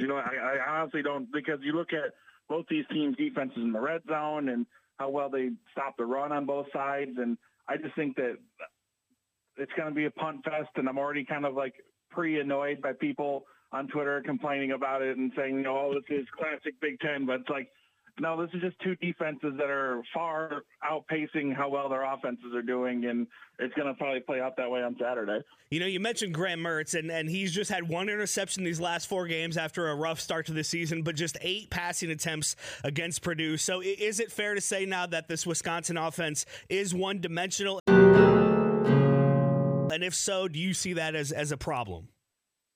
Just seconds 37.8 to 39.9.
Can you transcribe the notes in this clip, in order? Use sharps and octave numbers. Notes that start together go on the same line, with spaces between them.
D#2 B2 F#3 G4 A5 F#6
D2 E3 G#4 A#4 A5 E6
A#2 C#3 F3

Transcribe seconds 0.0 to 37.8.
You know, I, I honestly don't because you look at both these teams' defenses in the red zone and how well they stop the run on both sides, and I just think that it's going to be a punt fest, and I'm already kind of like pre-annoyed by people on Twitter complaining about it and saying, you know, oh, this is classic Big Ten, but it's like, no, this is just two defenses that are far outpacing how well their offenses are doing, and it's going to probably play out that way on Saturday. You know, you mentioned Graham Mertz, and, and he's just had one interception these last four games after a rough start to the season, but just eight passing attempts against Purdue. So, is it fair to say now that this Wisconsin offense is one dimensional?